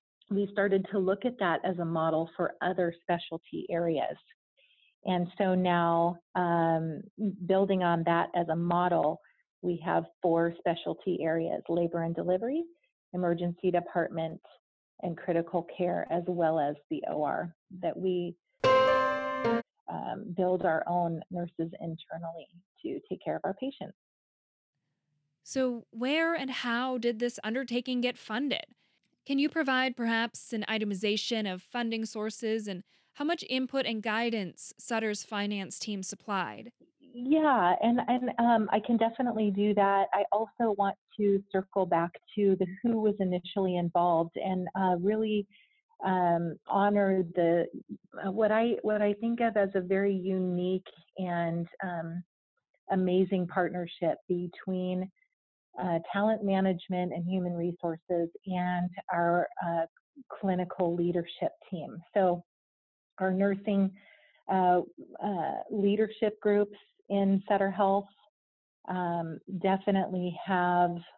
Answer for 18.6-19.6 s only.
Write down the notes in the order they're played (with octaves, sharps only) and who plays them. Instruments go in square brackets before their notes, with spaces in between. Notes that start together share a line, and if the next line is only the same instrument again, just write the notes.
[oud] C4 [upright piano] C5
[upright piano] D5
[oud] A#3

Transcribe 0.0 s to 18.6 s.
we started to look at that as a model for other specialty areas. And so now, um, building on that as a model, we have four specialty areas labor and delivery, emergency department, and critical care, as well as the OR, that we